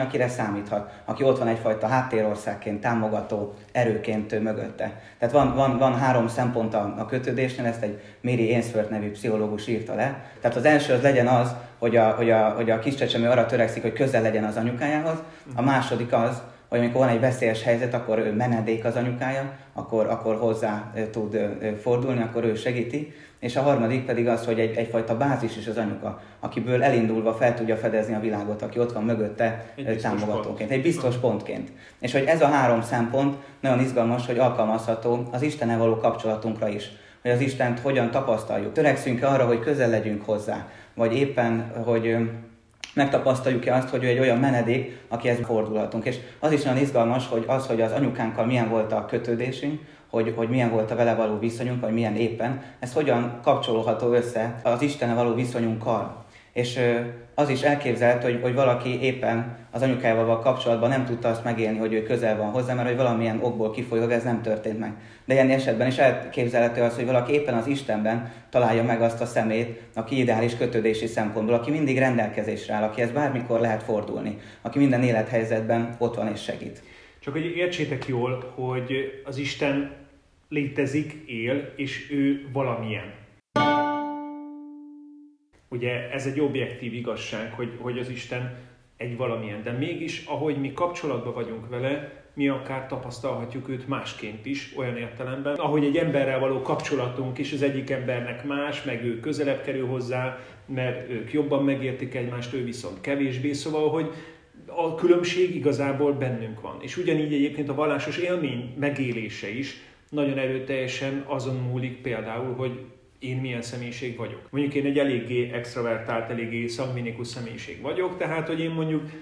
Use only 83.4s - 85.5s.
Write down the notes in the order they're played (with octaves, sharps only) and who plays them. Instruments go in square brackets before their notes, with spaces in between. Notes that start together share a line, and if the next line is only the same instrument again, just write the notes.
[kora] D4 F#5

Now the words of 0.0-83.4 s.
akire számíthat, aki ott van egyfajta háttérországként, támogató erőként mögötte. Tehát van, van, van három szempont a, a kötődésnél, ezt egy Mary Ainsworth nevű pszichológus írta le. Tehát az első az legyen az, hogy a, hogy a, hogy a kis csecsemő arra törekszik, hogy közel legyen az anyukájához. A második az, hogy amikor van egy veszélyes helyzet, akkor ő menedék az anyukája, akkor, akkor hozzá tud fordulni, akkor ő segíti. És a harmadik pedig az, hogy egy, egyfajta bázis is az anyuka, akiből elindulva fel tudja fedezni a világot, aki ott van mögötte egy támogatóként, pont. egy biztos pontként. És hogy ez a három szempont nagyon izgalmas, hogy alkalmazható az Istennel való kapcsolatunkra is. Hogy az Istent hogyan tapasztaljuk. Törekszünk arra, hogy közel legyünk hozzá, vagy éppen, hogy megtapasztaljuk-e azt, hogy ő egy olyan menedék, akihez fordulhatunk. És az is nagyon izgalmas, hogy az, hogy az anyukánkkal milyen volt a kötődésünk, hogy, hogy milyen volt a vele való viszonyunk, vagy milyen éppen, ez hogyan kapcsolódható össze az Istene való viszonyunkkal. És az is elképzelhető, hogy, hogy valaki éppen az anyukájával kapcsolatban nem tudta azt megélni, hogy ő közel van hozzá, mert hogy valamilyen okból kifolyólag ez nem történt meg. De ilyen esetben is elképzelhető az, hogy valaki éppen az Istenben találja meg azt a szemét, aki ideális kötődési szempontból, aki mindig rendelkezésre áll, akihez bármikor lehet fordulni, aki minden élethelyzetben ott van és segít. Csak hogy értsétek jól, hogy az Isten létezik, él, és ő valamilyen.